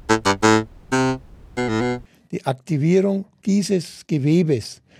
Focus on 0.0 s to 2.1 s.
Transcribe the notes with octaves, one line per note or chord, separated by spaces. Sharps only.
A2
G2
A2
C3
B2
A2
B2